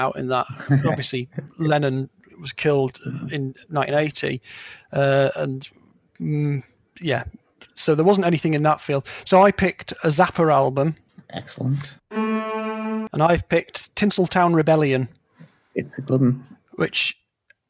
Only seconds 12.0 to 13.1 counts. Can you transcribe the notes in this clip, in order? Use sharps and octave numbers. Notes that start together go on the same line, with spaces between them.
A3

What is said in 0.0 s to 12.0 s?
out in that. obviously, Lennon was killed in 1980, uh, and mm, yeah, so there wasn't anything in that field. So I picked a Zappa album, Excellent.